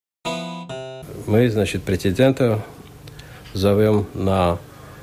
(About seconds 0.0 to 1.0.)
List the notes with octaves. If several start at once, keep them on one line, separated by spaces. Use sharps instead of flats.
F3 B3 E4 B4
C3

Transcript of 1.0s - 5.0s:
мы, значит, претендента зовем на